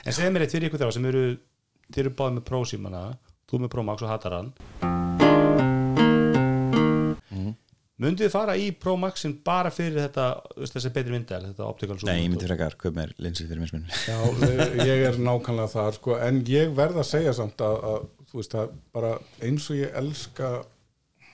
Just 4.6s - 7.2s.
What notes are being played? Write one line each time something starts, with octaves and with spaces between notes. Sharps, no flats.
F2
D#3 G#3 D4 F4
C3
D#3 A#3
C3
D#3 A#3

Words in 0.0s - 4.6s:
En segðu mér eitt fyrir ykkur þá sem eru þeir eru báðið með Pro símana þú með Pro Max og hatar hann.